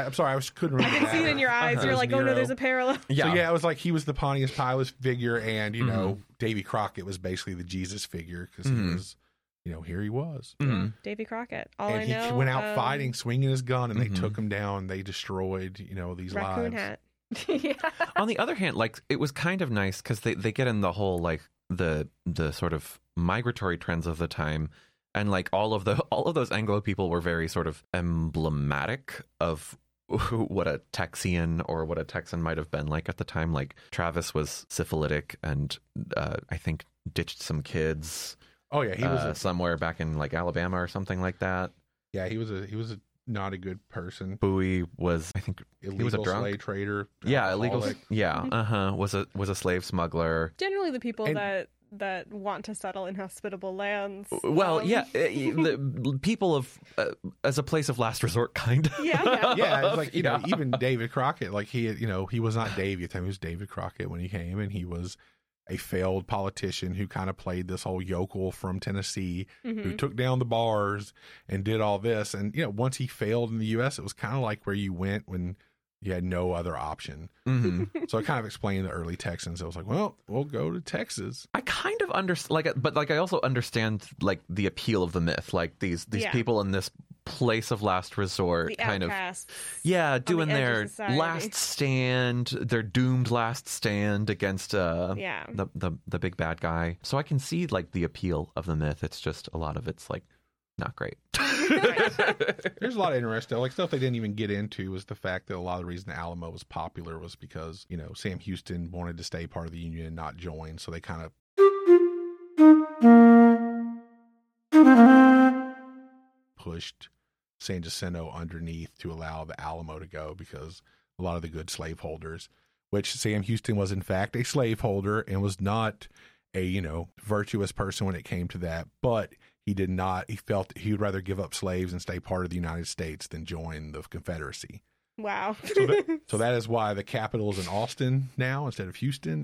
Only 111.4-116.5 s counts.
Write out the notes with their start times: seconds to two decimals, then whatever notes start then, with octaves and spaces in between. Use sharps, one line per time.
111.58 G4
111.87 F4
112.58 D#4
113.01 A#3
114.73 D#4
114.84 C4
114.96 A#3
115.06 C4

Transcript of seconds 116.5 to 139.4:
pushed San Jacinto underneath to allow the Alamo to go because a lot of the good slaveholders, which Sam Houston was in fact a slaveholder and was not a you know virtuous person when it came to that, but he did not. He felt he would rather give up slaves and stay part of the United States than join the Confederacy. Wow. So that, so that is why the capital is in Austin now instead of Houston,